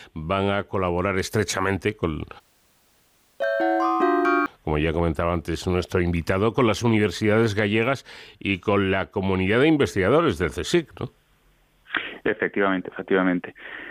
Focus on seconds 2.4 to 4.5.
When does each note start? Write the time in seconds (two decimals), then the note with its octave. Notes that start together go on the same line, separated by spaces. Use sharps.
3.40 C#5 E5 G6
3.60 E4 F#5
3.80 C6 D6 D#6
4.00 D4 F4 F#4 F5 G6
4.25 D4 C#6 D#6 F6 G6 D7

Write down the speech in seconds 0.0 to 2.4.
van a colaborar estrechamente, con,